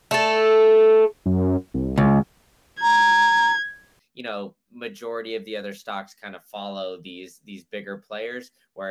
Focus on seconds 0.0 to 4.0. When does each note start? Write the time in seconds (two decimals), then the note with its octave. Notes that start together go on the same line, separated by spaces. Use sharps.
0.11 A3 A4
1.26 F#2
1.74 C2
1.98 C#2
2.82 A#5 G#6